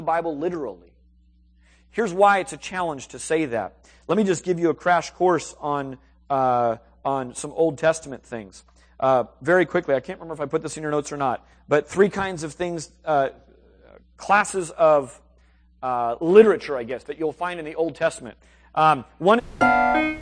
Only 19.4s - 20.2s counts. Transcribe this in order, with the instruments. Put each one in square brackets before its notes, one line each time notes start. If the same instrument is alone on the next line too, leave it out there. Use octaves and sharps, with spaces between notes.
[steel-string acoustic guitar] B3 D4 [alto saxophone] F5
[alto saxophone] D#4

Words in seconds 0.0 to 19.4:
Bible literally. Here's why it's a challenge to say that. Let me just give you a crash course on, uh, on some Old Testament things. Uh, very quickly, I can't remember if I put this in your notes or not, but three kinds of things, uh, classes of uh, literature, I guess, that you'll find in the Old Testament. Um, one